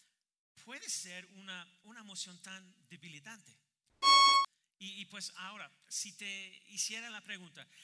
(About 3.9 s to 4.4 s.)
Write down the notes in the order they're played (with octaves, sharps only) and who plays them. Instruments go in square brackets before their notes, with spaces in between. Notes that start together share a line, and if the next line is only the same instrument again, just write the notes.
[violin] C#6